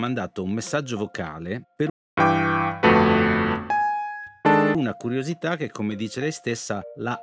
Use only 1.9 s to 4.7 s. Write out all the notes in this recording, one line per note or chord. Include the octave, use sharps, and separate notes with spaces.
G2 E3 G5 D6
G1 F2 A3 F#4 B4
G#5
D#3 G#3 D4 A4 A5